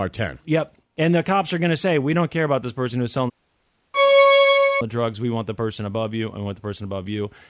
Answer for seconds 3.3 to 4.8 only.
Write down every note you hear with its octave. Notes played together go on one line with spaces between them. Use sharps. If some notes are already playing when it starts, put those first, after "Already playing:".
C#5 C#6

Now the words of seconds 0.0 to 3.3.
are 10. Yep. And the cops are going to say, we don't care about this person who's selling